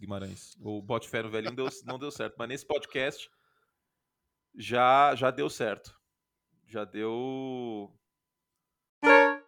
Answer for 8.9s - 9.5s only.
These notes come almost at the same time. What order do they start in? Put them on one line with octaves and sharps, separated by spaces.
D4 A#4 C#5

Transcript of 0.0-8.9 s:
Guimarães. O bote fé no velhinho deu, não deu certo. Mas nesse podcast já, já deu certo. Já deu.